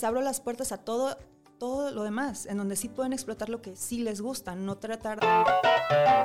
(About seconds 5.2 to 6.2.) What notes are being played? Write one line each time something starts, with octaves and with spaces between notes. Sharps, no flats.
F3 A3 A4 A5
C#5 F5 F#5
A#4 B4 E5 F#5
E5
D3 D4
A#2 A#3 C4 G4